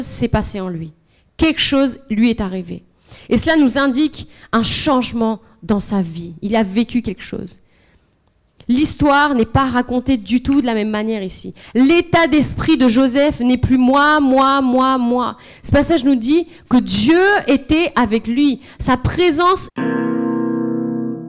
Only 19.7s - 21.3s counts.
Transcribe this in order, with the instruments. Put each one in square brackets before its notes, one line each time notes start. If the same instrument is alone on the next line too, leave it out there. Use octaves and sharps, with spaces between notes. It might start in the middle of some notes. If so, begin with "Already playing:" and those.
[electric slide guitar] C3 E3 A#3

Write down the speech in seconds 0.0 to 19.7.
s'est passé en lui. Quelque chose lui est arrivé. Et cela nous indique un changement dans sa vie. Il a vécu quelque chose. L'histoire n'est pas racontée du tout de la même manière ici. L'état d'esprit de Joseph n'est plus moi, moi, moi, moi. Ce passage nous dit que Dieu était avec lui. Sa présence